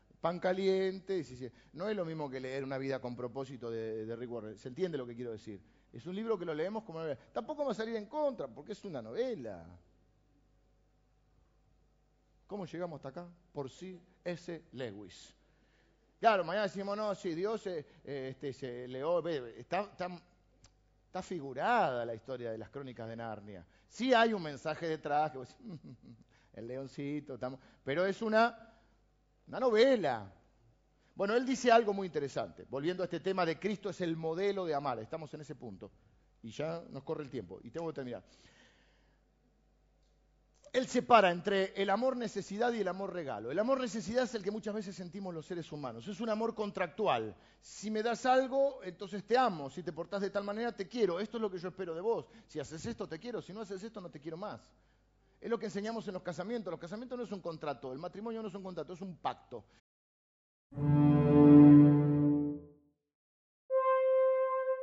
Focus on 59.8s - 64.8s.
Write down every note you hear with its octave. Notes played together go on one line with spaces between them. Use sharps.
E2 D3
C5